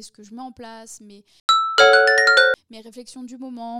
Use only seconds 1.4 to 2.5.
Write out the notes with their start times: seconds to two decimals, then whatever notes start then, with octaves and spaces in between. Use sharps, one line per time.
1.49 E6
1.78 A4 C#5 F#5 F6
1.93 F#6
2.07 A6
2.18 A#6
2.27 F6
2.37 C5 F#6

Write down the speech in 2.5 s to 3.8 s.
réflexions du moment,